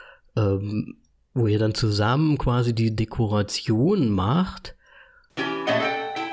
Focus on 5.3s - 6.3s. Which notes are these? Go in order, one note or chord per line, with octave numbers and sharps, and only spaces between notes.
E3 C#4 G4 G#5
A#2 A3 C#4 D#5 F#5
A4 F#5 G5
E4 G5